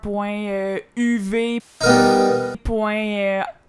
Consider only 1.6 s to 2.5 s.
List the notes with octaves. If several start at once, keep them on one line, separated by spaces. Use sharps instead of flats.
G3 B3 D#4 A#4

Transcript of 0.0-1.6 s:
point, euh, UV.